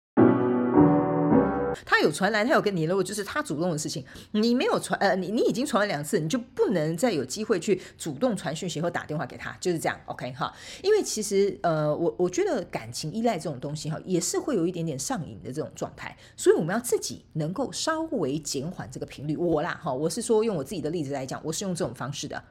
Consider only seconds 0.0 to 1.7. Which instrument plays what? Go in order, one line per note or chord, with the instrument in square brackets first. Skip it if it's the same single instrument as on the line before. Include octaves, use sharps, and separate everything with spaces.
[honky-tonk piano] B2 G3 C#4 E4 G4
E2 D3 F#3
C#2 C#3 G3 C#4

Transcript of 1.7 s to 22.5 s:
他有传来，他有跟你，如果就是他主动的事情，你没有传，呃，你你已经传了两次，你就不能再有机会去主动传讯息或打电话给他，就是这样，OK 哈。因为其实，呃，我我觉得感情依赖这种东西哈，也是会有一点点上瘾的这种状态，所以我们要自己能够稍微减缓这个频率。我啦，哈，我是说用我自己的例子来讲，我是用这种方式。